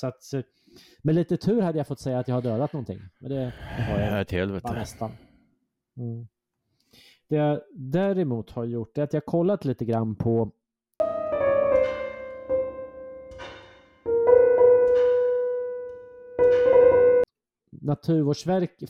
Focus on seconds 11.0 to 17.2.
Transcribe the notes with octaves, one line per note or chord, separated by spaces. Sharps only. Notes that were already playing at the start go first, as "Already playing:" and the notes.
Already playing: D#5 E5
D5
C#5
D5
C#5
C5
C5
A#4
B4
C5
B4
B4
C5
B4
C5
B4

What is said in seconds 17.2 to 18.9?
Naturvårdsverket.